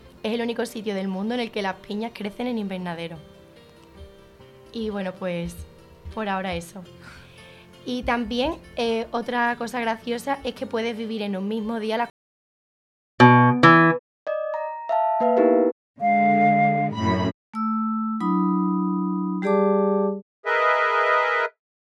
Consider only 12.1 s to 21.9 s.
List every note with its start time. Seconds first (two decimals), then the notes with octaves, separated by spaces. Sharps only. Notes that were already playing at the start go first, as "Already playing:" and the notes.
13.20 B2
13.63 E3
14.27 D5 D#5
14.54 A#5
14.89 E5 F5 A5
15.20 A#3 B4 E5 F5
15.36 B3 D#4 E4 G4 A#4 B4
16.01 D3 G#3 F5
16.95 F#2 A2 B5
17.54 A3 E6
18.20 F#3 D4 E4 B5 D#6
19.42 G3 G4 G#4 D5 A5 D6
20.46 G#4 A#4 B4 D#5 E5